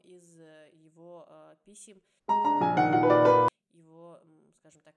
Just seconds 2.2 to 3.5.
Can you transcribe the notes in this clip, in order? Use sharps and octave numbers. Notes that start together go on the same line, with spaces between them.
G#3 A#5
D4 A#5
A#1 G#5
D#3 F#5
A#2 F#5
B4
A#2 D5
A#3 B4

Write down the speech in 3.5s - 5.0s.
его, скажем так,